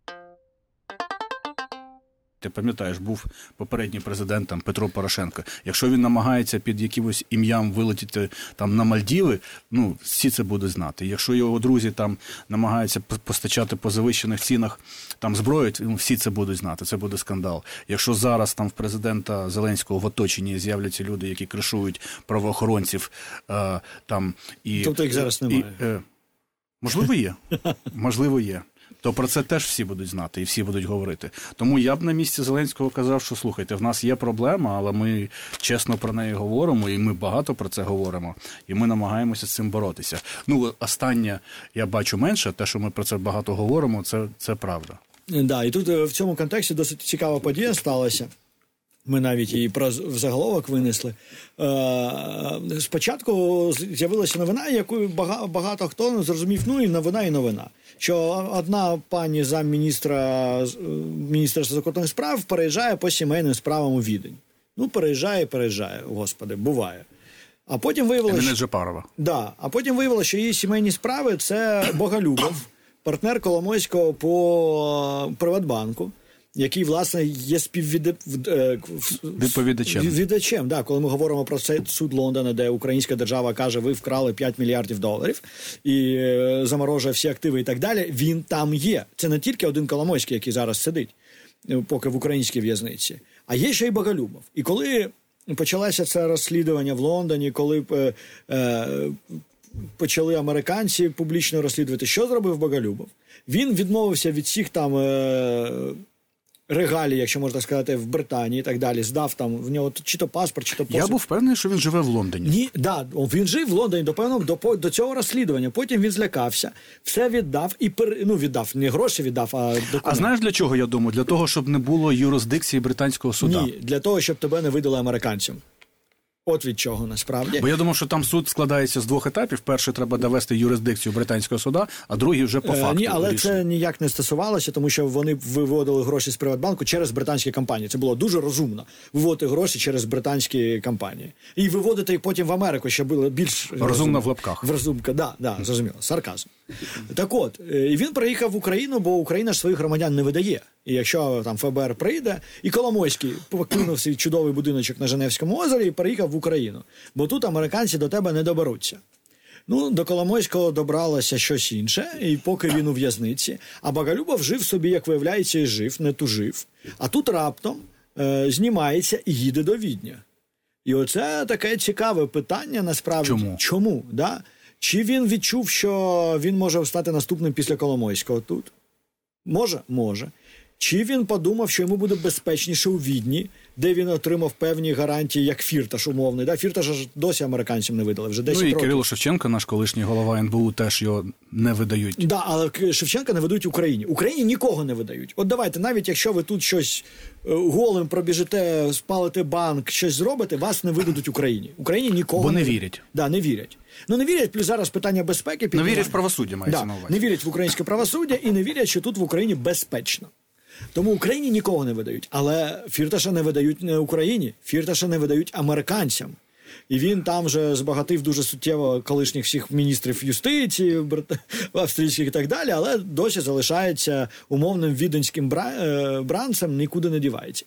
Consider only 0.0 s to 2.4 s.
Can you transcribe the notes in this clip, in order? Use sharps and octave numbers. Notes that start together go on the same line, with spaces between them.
F3
G3
F4
G4
A4
C5
D4
C4
C4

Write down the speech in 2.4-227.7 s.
Ти пам'ятаєш, був попередній президент там, Петро Порошенко. Якщо він намагається під якимось ім'ям вилетіти там на Мальдіви, ну всі це будуть знати. Якщо його друзі там намагаються постачати по завищених цінах там зброю, ну, всі це будуть знати. Це буде скандал. Якщо зараз там в президента Зеленського в оточенні з'являться люди, які кришують правоохоронців, е, там і тобто їх зараз немає. І, е, Можливо, є. Можливо, є. То про це теж всі будуть знати і всі будуть говорити. Тому я б на місці Зеленського казав, що слухайте, в нас є проблема, але ми чесно про неї говоримо, і ми багато про це говоримо, і ми намагаємося з цим боротися. Ну, останнє я бачу менше, те, що ми про це багато говоримо, це, це правда. Да, і тут е, в цьому контексті досить цікава подія сталася. Ми навіть її про в заголовок винесли. Е, Спочатку з'явилася новина, яку багато, багато хто зрозумів. Ну і новина, і новина. Що одна пані замміністра міністерства закордонних справ переїжджає по сімейним справам у відень. Ну, переїжджає, переїжджає, господи, буває. А потім виявилося, що... Да, а потім виявилося, що її сімейні справи це Боголюбов, партнер Коломойського по Приватбанку який власне є співвідповідачем. Відповідачем, да, коли ми говоримо про цей суд Лондона, де українська держава каже, ви вкрали 5 мільярдів доларів і е, заморожує всі активи і так далі. Він там є. Це не тільки один Коломойський, який зараз сидить, е, поки в українській в'язниці, а є ще й Боголюбов. І коли почалося це розслідування в Лондоні, коли е, е, почали американці публічно розслідувати, що зробив Боголюбов, він відмовився від всіх там. Е, регалії, якщо можна сказати, в Британії і так далі, здав там в нього чи то паспорт, чи то посіб. Я був впевнений, що він живе в Лондоні. Ні, да, він жив в Лондоні до певного до, до цього розслідування. Потім він злякався, все віддав і пер, ну, віддав не гроші, віддав, а документи. А знаєш для чого я думаю? Для того, щоб не було юрисдикції британського суда. Ні, для того, щоб тебе не видали американцям. От від чого насправді. Бо я думав, що там суд складається з двох етапів. Перший треба довести юрисдикцію британського суда, а другий вже по факту. Е, ні, але рішення. це ніяк не стосувалося, тому що вони виводили гроші з Приватбанку через британські компанії. Це було дуже розумно виводити гроші через британські компанії і виводити їх потім в Америку, щоб було більш розумно в лапках. В розумка, да, да, зрозуміло, сарказм. Так от, е, і він приїхав в Україну, бо Україна ж своїх громадян не видає. І якщо там ФБР прийде, і Коломойський покинув свій чудовий будиночок на Женевському озері і переїхав в Україну, бо тут американці до тебе не доберуться. Ну, до Коломойського добралося щось інше, і поки він у в'язниці, а Багалюбов жив собі, як виявляється, і жив, не тужив. А тут раптом е, знімається і їде до Відня. І оце таке цікаве питання насправді. Чому? Чому? Да? Чи він відчув, що він може стати наступним після Коломойського тут? Може, може. Чи він подумав, що йому буде безпечніше у Відні, де він отримав певні гарантії, як Фірташ умовний. Да? Фірташ ж досі американцям не видали. Вже 10 Ну і років. Кирило Шевченко, наш колишній голова НБУ, теж його не видають. Да, але Шевченка не видають Україні. Україні нікого не видають. От давайте, навіть якщо ви тут щось е, голим пробіжите, спалите банк, щось зробите, вас не видадуть Україні. Україні нікого Бо не видадуть. вірять. Да, не вірять. Ну не вірять, плюс зараз питання безпеки. Не вірять в правосуддя, мається да, на увазі. Не вірять в українське правосуддя і не вірять, що тут в Україні безпечно. Тому Україні нікого не видають. Але Фірташа не видають не Україні, Фірташа не видають американцям. І він там вже збагатив дуже суттєво колишніх всіх міністрів юстиції, австрійських і так далі, але досі залишається умовним віденським е, бранцем, нікуди не дівається.